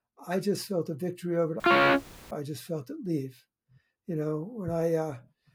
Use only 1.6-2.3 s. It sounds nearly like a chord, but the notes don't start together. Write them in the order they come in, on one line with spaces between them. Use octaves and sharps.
F4 C#5 C#4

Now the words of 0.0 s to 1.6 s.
I just felt a victory over it.